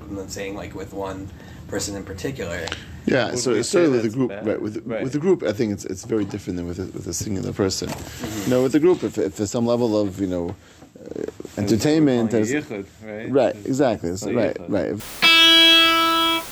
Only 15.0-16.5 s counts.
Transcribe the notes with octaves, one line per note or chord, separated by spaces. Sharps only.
E4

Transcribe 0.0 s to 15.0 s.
i'm not saying like with one person in particular Yeah, so we it's sort of say with the group, bad? right? With Right. with the group, I think it's it's very different than with a, with a singular person. You know, with the group, if, if there's some level of you know uh, entertainment, We're there's, calling it yichud, right? right, exactly, it's it's right, yichud. right. If